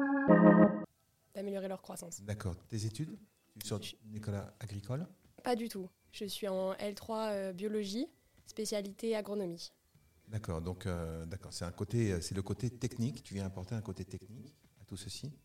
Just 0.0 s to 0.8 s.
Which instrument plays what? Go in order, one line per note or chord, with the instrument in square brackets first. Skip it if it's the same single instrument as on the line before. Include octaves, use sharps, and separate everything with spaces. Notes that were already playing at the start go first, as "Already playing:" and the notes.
Already playing: [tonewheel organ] C#4
F3 G#3 D#4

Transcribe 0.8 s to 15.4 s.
d'améliorer leur croissance. D'accord. Tes études Tu es une école agricole? Pas du tout. Je suis en L3 euh, biologie, spécialité agronomie. D'accord. Donc, euh, d'accord. C'est un côté, euh, c'est le côté technique. Tu viens apporter un côté technique à tout ceci?